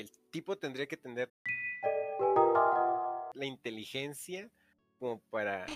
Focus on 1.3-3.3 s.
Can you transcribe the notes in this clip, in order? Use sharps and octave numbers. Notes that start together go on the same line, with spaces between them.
B6 D#7
A4 D5 D#5 G5
G4 B4 G#5
F4 A#4 D#5 G5 A#5 D#6
D#5 E5 G#5 C6 D6 F6
D#5 F#5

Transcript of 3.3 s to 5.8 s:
la inteligencia como para